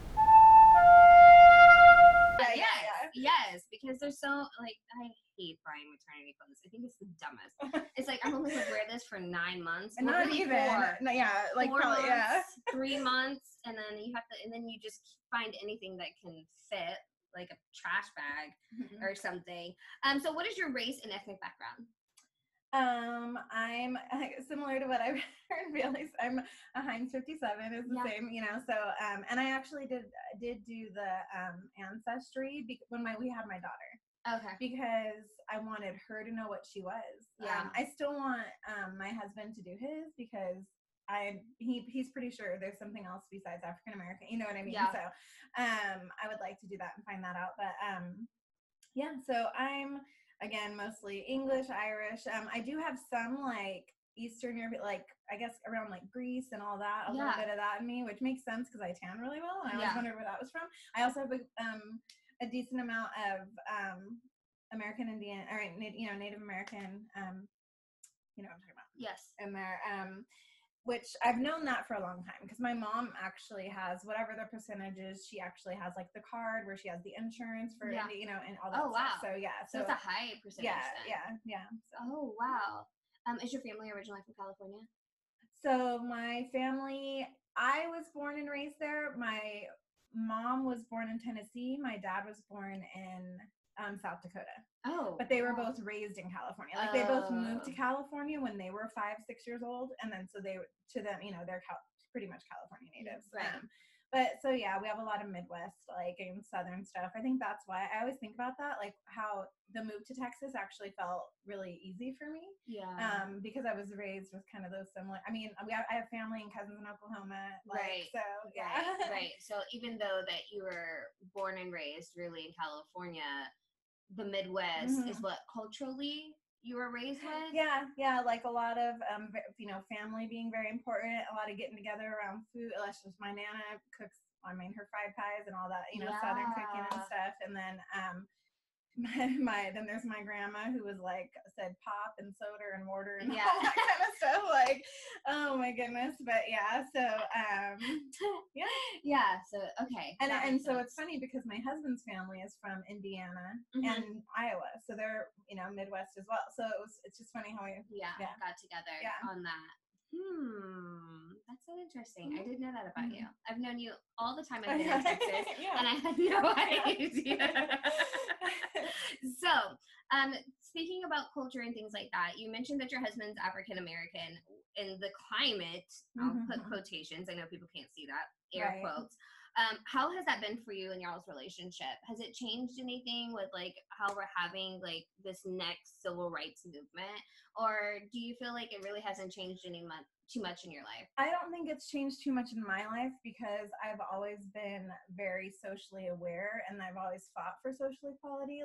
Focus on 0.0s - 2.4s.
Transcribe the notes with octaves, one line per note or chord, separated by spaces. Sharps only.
A5
F5